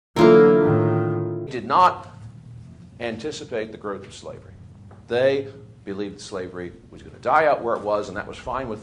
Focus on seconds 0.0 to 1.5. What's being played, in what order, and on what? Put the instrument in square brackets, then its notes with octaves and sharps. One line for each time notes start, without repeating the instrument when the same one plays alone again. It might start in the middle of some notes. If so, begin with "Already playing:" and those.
[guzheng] D3 E3 B3 [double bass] F#3 A#3 [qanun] E4 F4 A#4
[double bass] A2 D#3